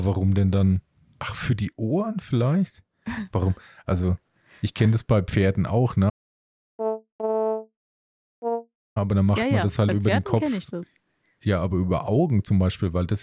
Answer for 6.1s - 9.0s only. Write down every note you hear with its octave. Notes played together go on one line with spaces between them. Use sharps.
A3
A3
A#3